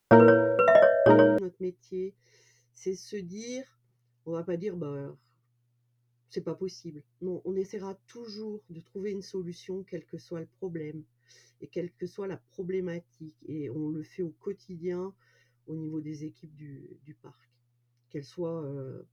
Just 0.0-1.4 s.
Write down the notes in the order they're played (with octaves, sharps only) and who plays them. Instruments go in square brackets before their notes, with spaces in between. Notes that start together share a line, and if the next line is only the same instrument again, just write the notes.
[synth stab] A#2 A#3 E4 A#4 [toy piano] C#5
[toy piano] B4
C#5
B4
E5
D#5
C#5
[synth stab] A#2 G#3 D#4 A#4 [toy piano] C#5
[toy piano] C#5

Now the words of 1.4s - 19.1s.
notre métier, c'est se dire, on va pas dire bah c'est pas possible. Non, on essaiera toujours de trouver une solution quel que soit le problème et quelle que soit la problématique et on le fait au quotidien au niveau des équipes du, parc, qu'elles soient euh,